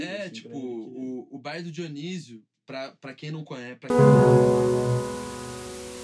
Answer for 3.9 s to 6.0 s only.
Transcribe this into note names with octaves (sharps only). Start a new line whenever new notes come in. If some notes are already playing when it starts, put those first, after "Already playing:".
Already playing: B3 G#4
C#3 G#3
B2 F#3